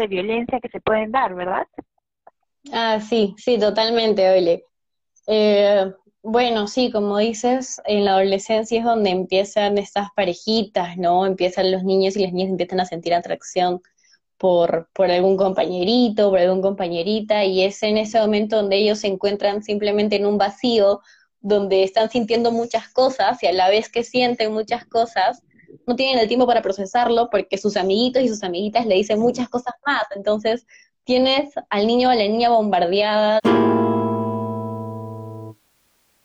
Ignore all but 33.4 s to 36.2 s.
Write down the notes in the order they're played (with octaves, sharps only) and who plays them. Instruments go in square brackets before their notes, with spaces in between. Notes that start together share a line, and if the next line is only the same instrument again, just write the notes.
[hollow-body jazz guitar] A2 A#3 E4 F4 G4 G#4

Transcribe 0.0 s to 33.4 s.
de violencia que se pueden dar, ¿verdad? Ah, sí, sí, totalmente, Ole. Eh, bueno, sí, como dices, en la adolescencia es donde empiezan estas parejitas, ¿no? Empiezan los niños y las niñas empiezan a sentir atracción por, por algún compañerito, por algún compañerita, y es en ese momento donde ellos se encuentran simplemente en un vacío, donde están sintiendo muchas cosas y a la vez que sienten muchas cosas, no tienen el tiempo para procesarlo porque sus amiguitos y sus amiguitas le dicen muchas cosas más. Entonces, tienes al niño o a la niña bombardeada